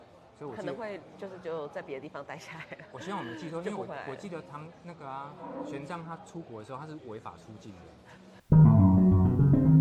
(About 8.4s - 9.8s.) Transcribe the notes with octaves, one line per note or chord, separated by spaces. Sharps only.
D#3
A2
F#2
F#3
F#2
B2
C#3
C4
D#3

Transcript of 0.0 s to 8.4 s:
所以我可能会就是就在别的地方待下来。我希望我没记错，因为我我记得唐那个啊玄奘他出国的时候他是违法出境的，